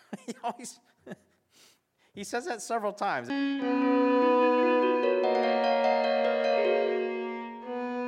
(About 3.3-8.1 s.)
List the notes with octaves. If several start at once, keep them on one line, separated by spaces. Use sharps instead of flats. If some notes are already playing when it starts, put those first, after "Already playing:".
Already playing: C#4
B3 C#4
C#4
D#4
D#4
D#4
F4
F#4
A#4 C#5
A#3 D#5 F#5
F#5
C#5 F5
C#5 F5
D#5 F#5
C#5 F5
B4 D#5
C#5 F5
G#4
F#4
B3